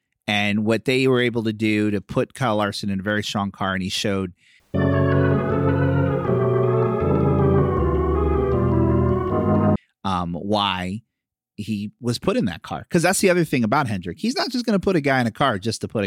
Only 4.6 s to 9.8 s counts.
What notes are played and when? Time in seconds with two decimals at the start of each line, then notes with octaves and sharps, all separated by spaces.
4.74 F#2 C#3 F#3 A3 D5
4.93 C#5
5.12 B4
5.31 G#4
5.50 F#2 C#3 F3 A4
5.69 B4
5.87 A#4
6.06 G#4
6.25 B2 F#3 A3 G4
6.63 G#4
6.73 A4
6.83 G#4
7.00 F2 C#3 E3 G3 A4
7.15 A4
7.21 G#4
7.39 G4
7.58 F#4
7.77 D2 C3 E3 F4
7.95 F#4
8.15 G#4
8.34 G4
8.52 E2 B2 G3 F4
8.72 E4
8.90 F4
9.09 F#4
9.27 G2 D#3 G#3 B3 F4
9.55 D#4